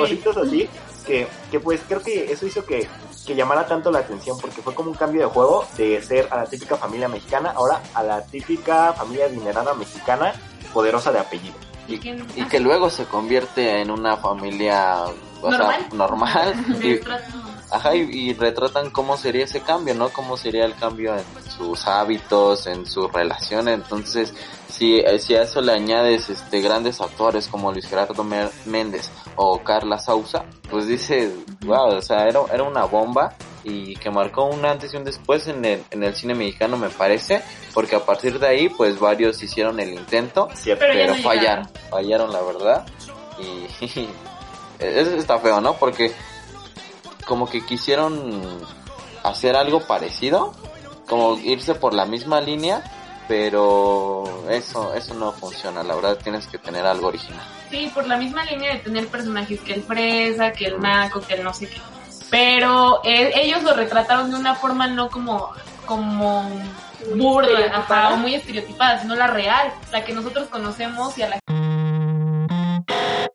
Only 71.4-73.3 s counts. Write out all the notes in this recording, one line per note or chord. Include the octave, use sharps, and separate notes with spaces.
D#3
F3
G#4 B4 C5 F5 F#5